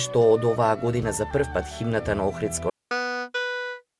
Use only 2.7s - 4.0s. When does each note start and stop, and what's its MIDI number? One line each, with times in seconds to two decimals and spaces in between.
2.91 3.23 59
3.35 3.75 71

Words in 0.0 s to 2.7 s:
што од оваа година за прв пат химната на Охридско